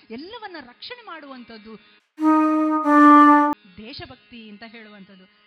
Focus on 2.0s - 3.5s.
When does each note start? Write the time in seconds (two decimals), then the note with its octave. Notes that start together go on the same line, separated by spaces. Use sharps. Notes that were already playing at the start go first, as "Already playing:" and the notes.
2.19 D#4
2.83 D4